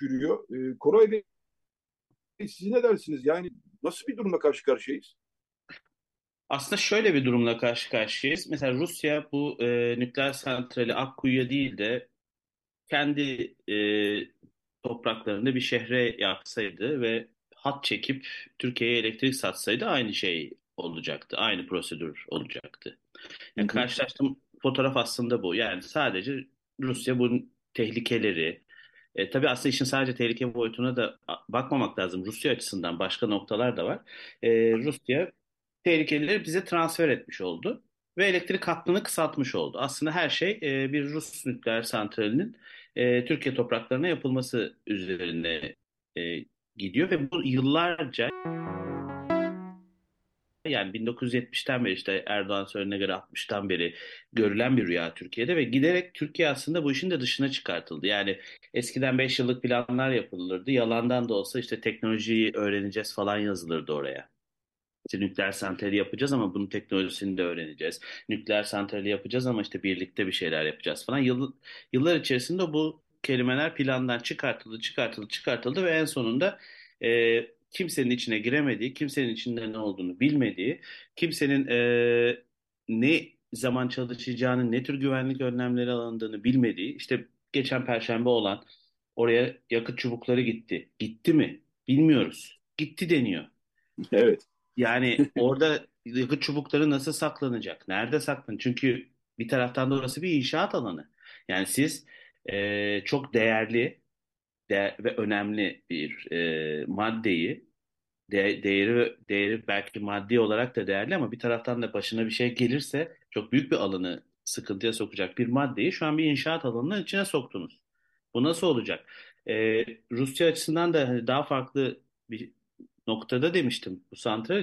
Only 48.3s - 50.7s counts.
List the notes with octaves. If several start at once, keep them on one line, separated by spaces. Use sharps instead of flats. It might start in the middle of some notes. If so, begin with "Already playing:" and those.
Already playing: F#4
E3
F#2
C#3
C#4
F#3 E4 E5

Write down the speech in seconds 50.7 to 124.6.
yani 1970'ten beri işte Erdoğan söylediğine göre 60'tan beri görülen bir rüya Türkiye'de ve giderek Türkiye aslında bu işin de dışına çıkartıldı. Yani eskiden 5 yıllık planlar yapılırdı. Yalandan da olsa işte teknolojiyi öğreneceğiz falan yazılırdı oraya. İşte nükleer santrali yapacağız ama bunun teknolojisini de öğreneceğiz. Nükleer santrali yapacağız ama işte birlikte bir şeyler yapacağız falan. Yıl, yıllar içerisinde bu kelimeler plandan çıkartıldı, çıkartıldı, çıkartıldı ve en sonunda kimsenin içine giremediği, kimsenin içinde ne olduğunu bilmediği, kimsenin e, ne zaman çalışacağını, ne tür güvenlik önlemleri alındığını bilmediği, işte geçen perşembe olan oraya yakıt çubukları gitti. Gitti mi? Bilmiyoruz. Gitti deniyor. Evet. Yani orada yakıt çubukları nasıl saklanacak? Nerede saklanacak? Çünkü bir taraftan da orası bir inşaat alanı. Yani siz e, çok değerli de ve önemli bir e, maddeyi de, değeri değeri belki maddi olarak da değerli ama bir taraftan da başına bir şey gelirse çok büyük bir alanı sıkıntıya sokacak bir maddeyi şu an bir inşaat alanının içine soktunuz. Bu nasıl olacak? Ee, Rusya açısından da hani daha farklı bir noktada demiştim bu santral